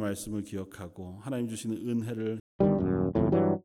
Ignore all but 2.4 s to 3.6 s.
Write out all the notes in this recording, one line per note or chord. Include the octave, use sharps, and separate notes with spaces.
G1 G2 D#3 G3
D#1 F#2
G1 C2 F2 A2
G2 E3 F#3 G3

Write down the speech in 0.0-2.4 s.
말씀을 기억하고 하나님 주시는 은혜를